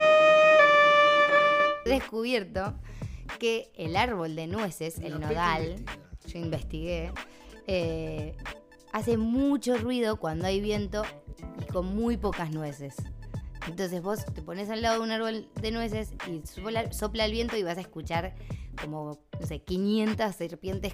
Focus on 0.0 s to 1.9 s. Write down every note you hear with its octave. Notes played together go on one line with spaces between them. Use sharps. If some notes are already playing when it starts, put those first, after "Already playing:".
Already playing: D#5
D5
D5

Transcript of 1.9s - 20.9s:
descubierto que el árbol de nueces, el nodal. Yo investigué, eh, hace mucho ruido cuando hay viento y con muy pocas nueces. Entonces vos te pones al lado de un árbol de nueces y sopla, sopla el viento y vas a escuchar como, no sé, 500 serpientes